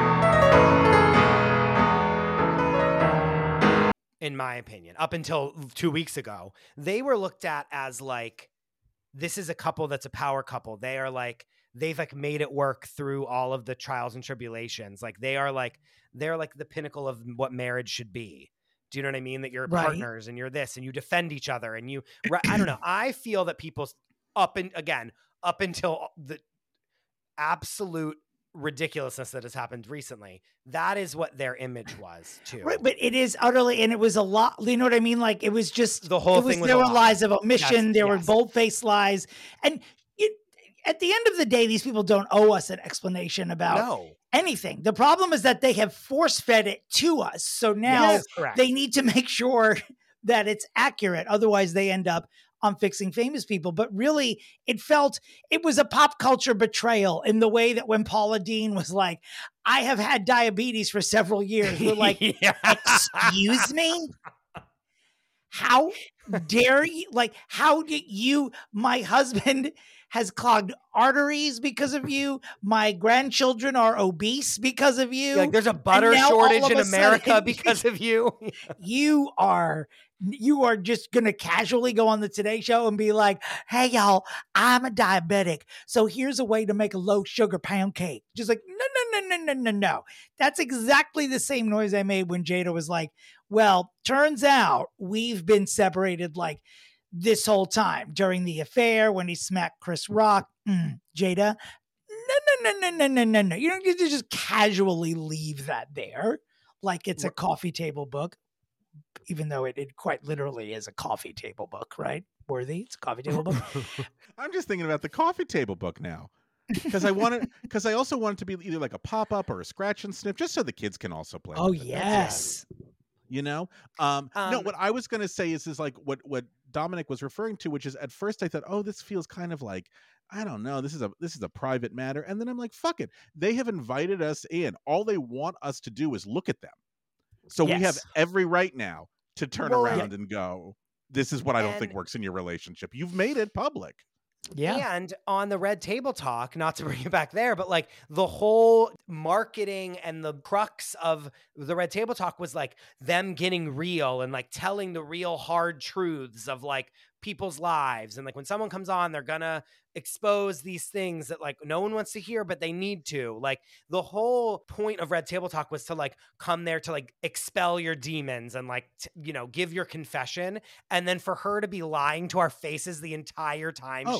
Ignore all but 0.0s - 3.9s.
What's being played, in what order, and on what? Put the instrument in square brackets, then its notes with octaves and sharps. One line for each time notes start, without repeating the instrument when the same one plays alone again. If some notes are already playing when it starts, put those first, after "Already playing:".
Already playing: [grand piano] E1 E2 B2 A3
E5
D#5
C#5
F#1 F#2 E3 A3 B4
A4
G#4
B1 B2 G#3 B3
E2 B2 G#3 B3
F#1 F#2 E3 A4
B4
C#5
D#5
E1 D#2 D#3 E5
G#1 G#2 D#3 G#3 B3